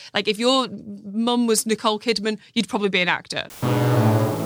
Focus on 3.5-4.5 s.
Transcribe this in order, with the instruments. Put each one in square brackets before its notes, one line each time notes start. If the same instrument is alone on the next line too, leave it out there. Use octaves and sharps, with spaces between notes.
[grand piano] G#2 G#3 D4 F#4 [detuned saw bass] B2
[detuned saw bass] A2
[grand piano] E3 A3 C#4